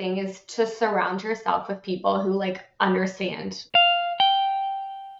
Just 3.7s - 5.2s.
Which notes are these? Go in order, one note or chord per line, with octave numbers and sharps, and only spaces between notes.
F5
G5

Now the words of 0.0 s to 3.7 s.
thing is to surround yourself with people who like understand